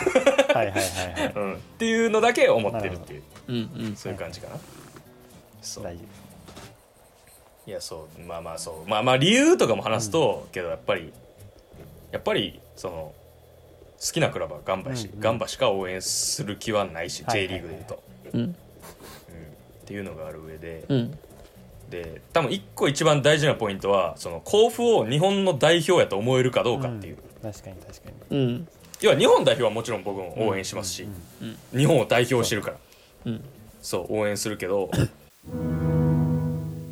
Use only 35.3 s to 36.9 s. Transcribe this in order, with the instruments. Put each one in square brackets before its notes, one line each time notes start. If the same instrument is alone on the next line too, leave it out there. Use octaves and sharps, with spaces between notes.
[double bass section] E2 G#2 D#3 E3 B3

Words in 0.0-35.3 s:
はいはいはいはい。うん、っていうのだけ思ってるっていう。うんうんそういう感じかな、そう。大事ですいやそうまあまあそう。まあまあ理由とかも話すと、けどやっぱりやっぱりその好きなクラブはガンバやし、うんうん。ガンバしか応援する気はないし、はい J リーグでいうと、うん。うん、っていうのがある上で、うん。で多分一個一番大事なポイントはその甲府を日本の代表やと思えるかどうかっていう、うん。確かに確かに。うん。要は日本代表はもちろん僕も応援しますし、うん。日本を代表してるから。うん。そう応援するけど